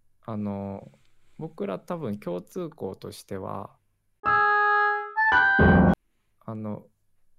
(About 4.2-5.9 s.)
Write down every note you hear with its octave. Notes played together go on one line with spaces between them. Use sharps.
G#4 E6
A5
G5 B5 F#6
D1 G1 F2